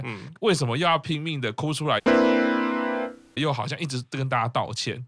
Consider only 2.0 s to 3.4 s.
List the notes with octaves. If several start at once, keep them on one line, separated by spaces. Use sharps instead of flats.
A#3 C4 D4 E4 B4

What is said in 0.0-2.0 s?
嗯，为什么又要拼命的哭出来？